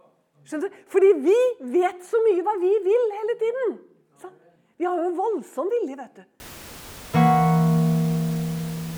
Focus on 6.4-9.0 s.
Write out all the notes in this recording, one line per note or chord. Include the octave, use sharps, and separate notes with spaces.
E3 A#3 F#5 C#6 B6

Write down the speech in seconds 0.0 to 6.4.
Skjønner du? Fordi vi vet så mye hva vi vil hele tiden. Så Vi har jo en voldsom vilje vet du,